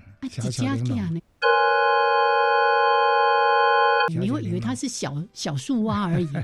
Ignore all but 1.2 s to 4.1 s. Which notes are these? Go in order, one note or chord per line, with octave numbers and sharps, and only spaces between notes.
A#4 B4 C#5 G#5 C6 F#6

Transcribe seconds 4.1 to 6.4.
你会以为它是小小树蛙而已，